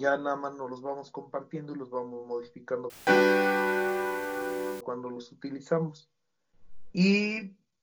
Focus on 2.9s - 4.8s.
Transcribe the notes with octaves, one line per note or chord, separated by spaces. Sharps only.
G3 D4 F#4 B4 G5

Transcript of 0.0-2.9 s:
ya nada más nos los vamos compartiendo y los vamos modificando